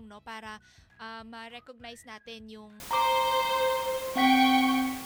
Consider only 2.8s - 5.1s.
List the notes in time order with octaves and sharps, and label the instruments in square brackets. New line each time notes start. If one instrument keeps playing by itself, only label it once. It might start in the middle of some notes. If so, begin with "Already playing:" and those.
[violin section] C5 [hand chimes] A#5 D6
[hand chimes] C4 F#5 B6 [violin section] G5 C#6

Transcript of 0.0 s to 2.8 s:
no para ah, ma-recognize natin yung